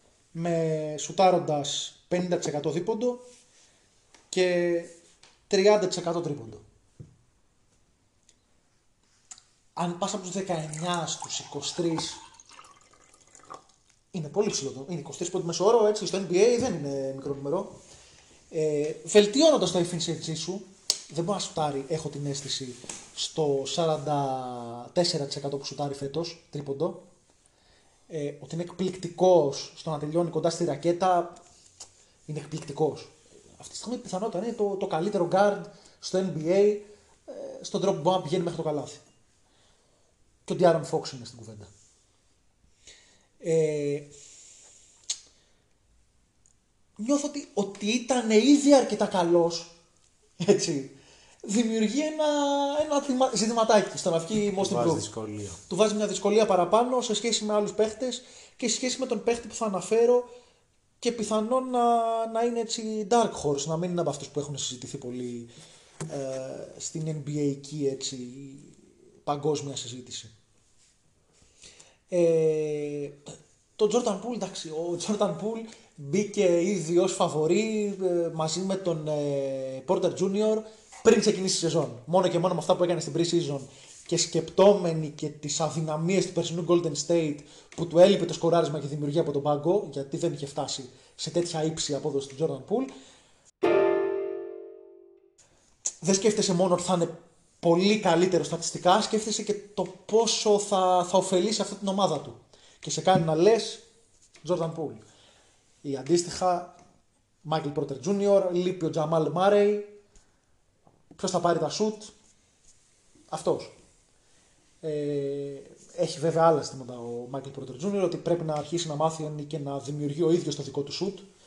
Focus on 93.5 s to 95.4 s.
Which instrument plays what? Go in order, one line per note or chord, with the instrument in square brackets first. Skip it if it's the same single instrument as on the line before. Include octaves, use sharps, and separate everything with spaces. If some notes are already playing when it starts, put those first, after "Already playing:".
[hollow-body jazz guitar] F4 G4 A4 D5 D#5 F5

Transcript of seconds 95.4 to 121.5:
δεν σκέφτεσαι μόνο ότι θα είναι πολύ καλύτερο στατιστικά, σκέφτεσαι και το πόσο θα, θα ωφελήσει αυτή την ομάδα του. Και σε κάνει να λες Jordan Poole. Ή αντίστοιχα, Michael Porter Jr., λείπει ο Jamal Murray. Ποιος θα πάρει τα shoot, αυτός. Ε, έχει βέβαια άλλα ζητήματα ο Michael Porter Jr. ότι πρέπει να αρχίσει να μάθει και να δημιουργεί ο ίδιος το δικό του shoot.